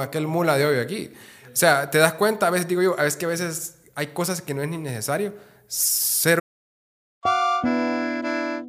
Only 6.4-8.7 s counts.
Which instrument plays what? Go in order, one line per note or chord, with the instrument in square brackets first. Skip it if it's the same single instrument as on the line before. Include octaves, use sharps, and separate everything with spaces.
[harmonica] F5 D6 [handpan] F#5
[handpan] B3 [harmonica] D4 E4
[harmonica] D4 E4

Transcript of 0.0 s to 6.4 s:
aquel mula de hoy aquí. O sea, te das cuenta, a veces digo yo, a veces que a veces hay cosas que no es ni necesario ser